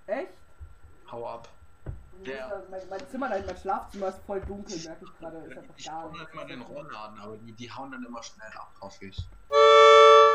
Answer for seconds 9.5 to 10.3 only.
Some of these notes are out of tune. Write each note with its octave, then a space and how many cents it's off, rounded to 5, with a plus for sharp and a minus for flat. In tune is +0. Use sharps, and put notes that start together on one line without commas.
A4 +15 D5 -30